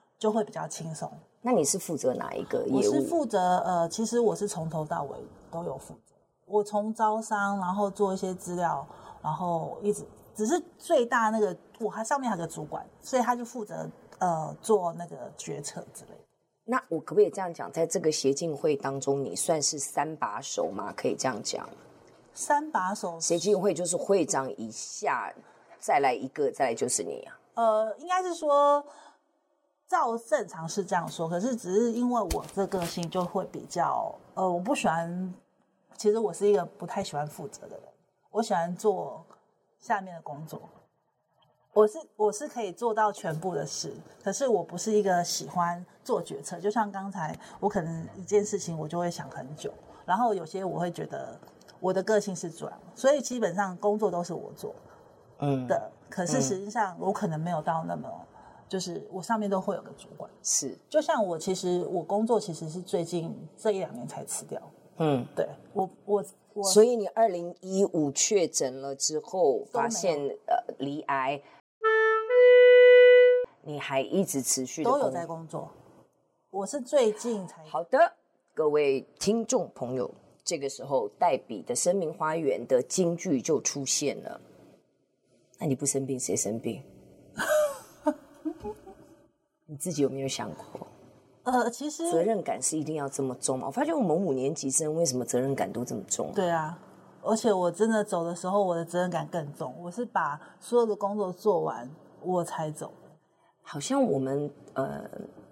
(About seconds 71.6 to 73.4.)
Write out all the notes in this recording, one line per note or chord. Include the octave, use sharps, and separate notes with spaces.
A4
B4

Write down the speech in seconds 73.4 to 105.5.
你还一直持续都有在工作。我是最近才好的，各位听众朋友，这个时候黛比的生命花园的金句就出现了。那你不生病谁生病？你自己有没有想过？呃，其实责任感是一定要这么重吗？我发觉我们五年级生为什么责任感都这么重？对啊。而且我真的走的时候，我的责任感更重。我是把所有的工作做完，我才走。好像我们呃，